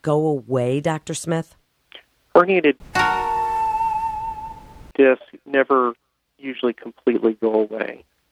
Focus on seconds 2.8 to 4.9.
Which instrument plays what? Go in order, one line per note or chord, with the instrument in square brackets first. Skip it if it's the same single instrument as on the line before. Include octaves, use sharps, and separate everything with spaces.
[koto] F#4 A#4 [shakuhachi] A5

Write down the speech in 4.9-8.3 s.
discs never usually completely go away.